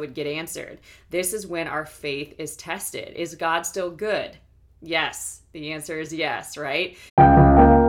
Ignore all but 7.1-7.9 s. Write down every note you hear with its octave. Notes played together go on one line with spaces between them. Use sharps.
C#2 G5
C#2
A#3 G5